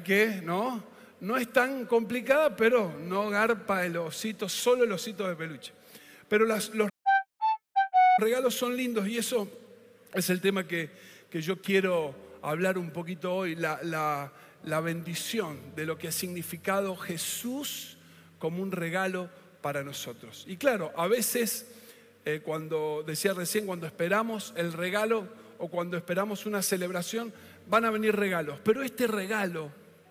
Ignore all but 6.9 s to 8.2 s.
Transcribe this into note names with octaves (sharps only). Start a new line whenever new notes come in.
G5
A5
G5
F#5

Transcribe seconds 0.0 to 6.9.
que, ¿no? No es tan complicada, pero no garpa el osito, solo el osito de peluche. Pero los